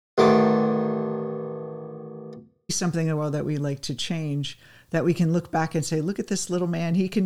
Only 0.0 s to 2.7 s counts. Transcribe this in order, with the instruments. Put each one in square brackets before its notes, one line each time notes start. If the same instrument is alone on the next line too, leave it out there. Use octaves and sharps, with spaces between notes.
[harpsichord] A1 D3 D#3 D6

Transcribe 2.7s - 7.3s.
something in the world that we like to change that we can look back and say look at this little man he can